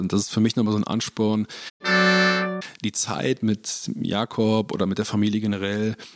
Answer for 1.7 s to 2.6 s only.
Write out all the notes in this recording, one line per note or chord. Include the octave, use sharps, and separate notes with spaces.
F#3 C4 D4 A4 D5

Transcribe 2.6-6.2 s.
die Zeit mit Jakob oder mit der Familie generell